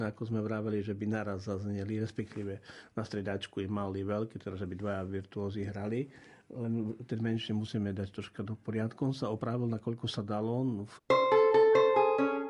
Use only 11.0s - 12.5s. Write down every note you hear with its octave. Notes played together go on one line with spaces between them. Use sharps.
C5
A4
A4
C5
G#4
C#4